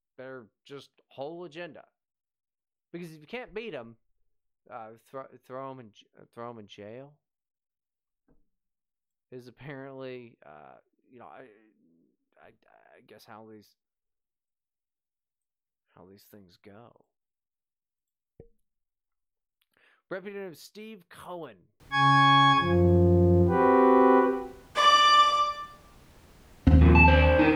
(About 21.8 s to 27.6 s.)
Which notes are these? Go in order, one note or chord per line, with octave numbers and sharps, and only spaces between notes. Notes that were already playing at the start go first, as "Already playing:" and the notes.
C#3 G#5 C#6 G#6
F#2 F3
C4 F#4 G4 B4
D5 D6
D#2 C4
F2 A#2
A5
D4 C5
D#4 A#4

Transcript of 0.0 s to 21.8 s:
their just whole agenda. Because if you can't beat them, uh, throw throw them in throw them in jail. Is apparently, uh, you know, I, I, I guess how these how these things go. Representative Steve Cohen.